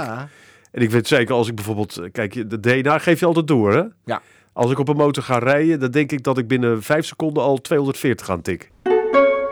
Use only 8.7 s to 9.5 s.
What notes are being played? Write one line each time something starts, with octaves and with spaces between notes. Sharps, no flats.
F#4 A4
C#4 C#5